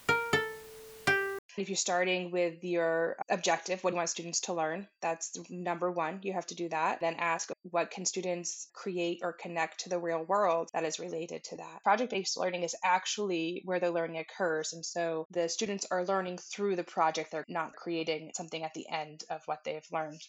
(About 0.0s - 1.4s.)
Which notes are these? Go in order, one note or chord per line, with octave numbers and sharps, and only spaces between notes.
A#4
A4
G4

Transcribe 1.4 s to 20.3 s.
If you're starting with your objective, what do you want students to learn? That's number one. You have to do that. Then ask what can students create or connect to the real world that is related to that. Project based learning is actually where the learning occurs. And so the students are learning through the project. They're not creating something at the end of what they've learned.